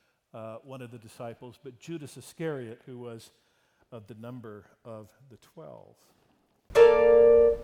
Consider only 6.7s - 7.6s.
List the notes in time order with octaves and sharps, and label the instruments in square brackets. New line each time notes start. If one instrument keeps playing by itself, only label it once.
[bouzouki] A#3 A4 D5 F5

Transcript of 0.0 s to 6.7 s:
uh, one of the disciples, but Judas Iscariot, who was of the number of the twelve.